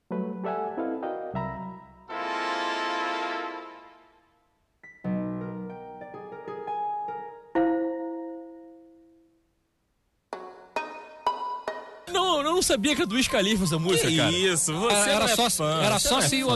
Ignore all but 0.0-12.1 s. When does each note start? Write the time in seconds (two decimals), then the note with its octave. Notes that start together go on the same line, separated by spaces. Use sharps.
0.11 F#3 G3 A3 B4
0.44 G4 A4 D5 E5 F#5 G#5
0.77 C4 E4 A4 B4 D#5 F5
1.03 F#4 A#4 D5 D#5 F5 G5
1.34 C2 F#3 E5 A#5 B5
2.10 G#3 A#3 C4 E4 F4 A4
4.83 B6
5.04 B1
5.41 A#4
5.69 G5
6.01 D5
6.14 G#4
6.32 A#4
6.48 G#4
6.67 G#5
7.08 A#4
7.55 E4 C5 F5
10.33 F#3
10.76 D#4
11.26 B5
11.68 D#5